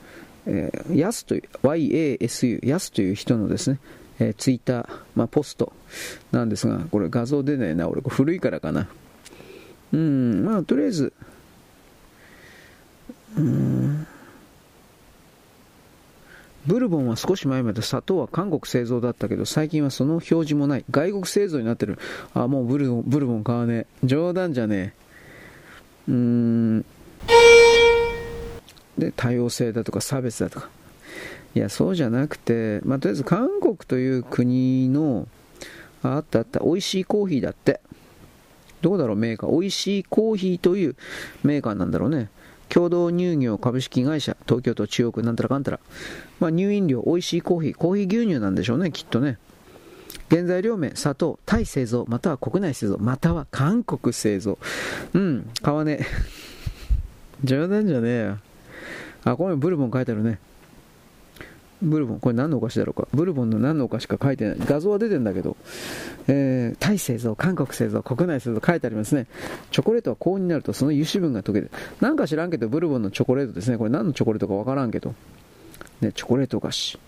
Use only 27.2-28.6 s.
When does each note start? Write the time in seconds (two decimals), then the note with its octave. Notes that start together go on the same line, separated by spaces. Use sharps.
27.30 A#4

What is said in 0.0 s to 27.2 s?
えー、ヤスという、YASU、ヤスという人のですね、えー、ツイッター、まあ、ポストなんですが、これ画像出ないな、俺、古いからかな。うん、まあ、とりあえず、ブルボンは少し前まで砂糖は韓国製造だったけど、最近はその表示もない。外国製造になってる。あ、もうブルボン、ブルボン買わねえ。冗談じゃねえ。うん。